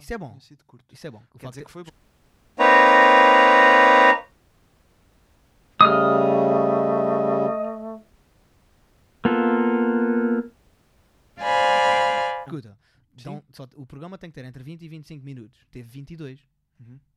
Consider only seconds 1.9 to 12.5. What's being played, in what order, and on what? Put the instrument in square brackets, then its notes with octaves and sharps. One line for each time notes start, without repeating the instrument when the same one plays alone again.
[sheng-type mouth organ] A#3 C4 D#4 B4 C#5 A#5
[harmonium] C#3 G3 [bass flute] A3 [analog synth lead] D#5 [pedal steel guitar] D#6 F6
[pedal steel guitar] A#3 B3 F4 A4
[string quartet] C5 D5 F5 G#5 B5